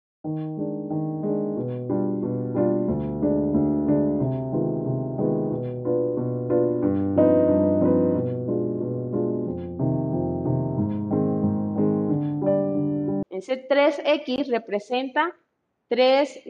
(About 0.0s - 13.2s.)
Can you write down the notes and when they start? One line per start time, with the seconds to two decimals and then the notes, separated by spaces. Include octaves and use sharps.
0.24 D#3
0.57 G#3 D4
0.90 D#3
1.23 G#3 D4
1.57 B2
1.89 G3 D4 F4
2.23 B2
2.54 G3 D4 F4
2.88 D2
3.21 D3 G#3 D4
3.54 D2
3.86 D3 G#3 D4
4.20 C3
4.52 D#3 G#3 B3 F4
4.86 C3
5.18 D#3 G#3 B3 F4
5.51 B2
5.84 B3 D4 F4 B4
6.17 B2
6.49 B3 D4 F4 B4
6.82 G2
7.15 F3 C4 D#4 B4
7.48 G2
7.81 F3 C4 D#4 B4
8.15 B2
8.48 G#3 D4 F4
8.81 B2
9.13 G#3 D4 F4
9.46 F2
9.79 C3 D#3
10.12 F2
10.45 C3 D#3
10.78 G#2
11.11 D#3 G#3 C4
11.43 G#2
11.76 D#3 G#3 C4
12.09 D3
12.42 G3 D4 G4 D5
12.75 D3
13.08 G3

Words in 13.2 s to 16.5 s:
Ese 3x representa 3